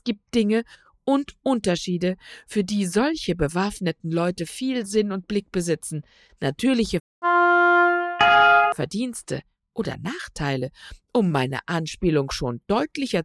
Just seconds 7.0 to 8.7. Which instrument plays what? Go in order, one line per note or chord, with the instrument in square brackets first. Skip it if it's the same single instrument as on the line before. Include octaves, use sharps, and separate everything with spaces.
[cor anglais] F4
[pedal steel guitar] G#4 [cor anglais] F5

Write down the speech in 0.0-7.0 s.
gibt Dinge und Unterschiede, für die solche bewaffneten Leute viel Sinn und Blick besitzen, natürliche